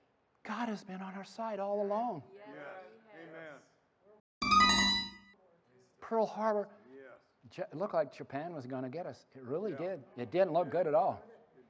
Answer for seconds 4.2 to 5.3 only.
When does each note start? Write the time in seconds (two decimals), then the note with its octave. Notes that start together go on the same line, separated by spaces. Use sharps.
4.42 D6
4.51 D#6
4.60 B5
4.69 A#5
4.78 B5